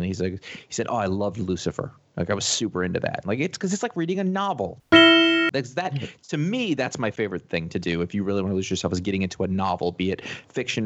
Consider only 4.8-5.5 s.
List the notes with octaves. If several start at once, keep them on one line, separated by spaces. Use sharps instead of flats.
E4 F6 A#6 C#7 E7 G7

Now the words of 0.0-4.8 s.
And he's like, he said, "Oh, I loved Lucifer." Like I was super into that. Like it's because it's like reading a novel.